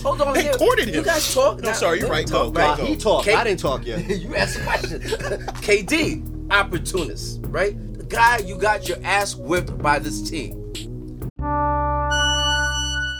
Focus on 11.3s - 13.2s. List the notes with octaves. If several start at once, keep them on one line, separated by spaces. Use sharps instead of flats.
C2 D4
F#6